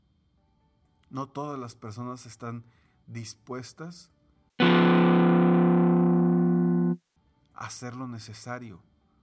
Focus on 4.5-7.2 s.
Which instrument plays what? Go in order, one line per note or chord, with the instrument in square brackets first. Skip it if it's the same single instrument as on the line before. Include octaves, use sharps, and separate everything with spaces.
[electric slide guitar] F3 B3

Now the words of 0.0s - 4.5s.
No todas las personas están dispuestas